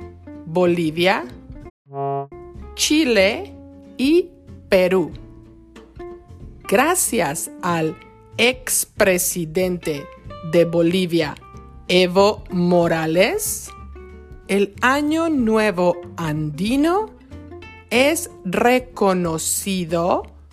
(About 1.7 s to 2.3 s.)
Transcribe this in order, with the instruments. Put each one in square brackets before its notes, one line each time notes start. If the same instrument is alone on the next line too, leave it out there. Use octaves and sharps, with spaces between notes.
[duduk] C#3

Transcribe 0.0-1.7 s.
Bolivia,